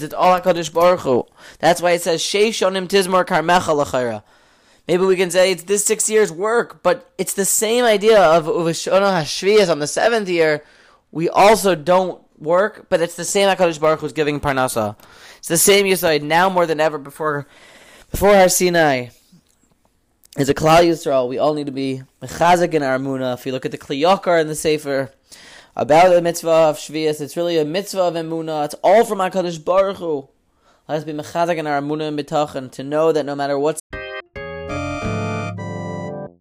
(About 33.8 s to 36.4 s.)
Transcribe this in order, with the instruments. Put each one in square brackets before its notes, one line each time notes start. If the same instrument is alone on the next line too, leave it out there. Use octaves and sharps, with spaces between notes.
[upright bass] F4 [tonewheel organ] G4 C5 D#5
[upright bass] E2 [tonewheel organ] G#4 C#5
[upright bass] F1 [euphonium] D4 [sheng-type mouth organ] D#5 F5 D6
[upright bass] G#2 F3 [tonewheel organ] C#3 E3 D4 [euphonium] A3
[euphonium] F2 [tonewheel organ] D3 G3 [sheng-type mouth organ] B5